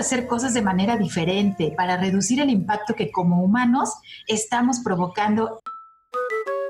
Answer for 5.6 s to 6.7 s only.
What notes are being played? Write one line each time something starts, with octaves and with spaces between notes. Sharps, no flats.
E6
B4 D#6
A4 B6
G4 C#5 C#6 G#6